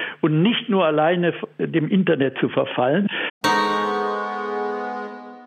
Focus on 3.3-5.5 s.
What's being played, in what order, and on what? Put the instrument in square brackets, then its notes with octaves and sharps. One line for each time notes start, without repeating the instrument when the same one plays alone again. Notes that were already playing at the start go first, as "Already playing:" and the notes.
[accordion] G#3 B3 [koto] D#4 [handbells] A4 C5 C#6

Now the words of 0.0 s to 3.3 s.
und nicht nur alleine dem Internet zu verfallen,